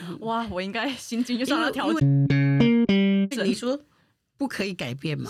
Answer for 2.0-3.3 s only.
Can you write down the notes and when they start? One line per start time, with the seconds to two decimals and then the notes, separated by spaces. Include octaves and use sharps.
2.01 C#3
2.30 C#3
2.60 A#3
2.89 G3